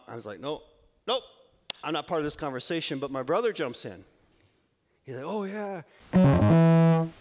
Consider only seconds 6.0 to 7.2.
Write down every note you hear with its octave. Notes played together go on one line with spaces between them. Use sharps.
F#3
C#3
F2
G#2
E3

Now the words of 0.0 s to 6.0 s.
I was like, "Nope, nope, I'm not part of this conversation." But my brother jumps in. He's like, "Oh yeah,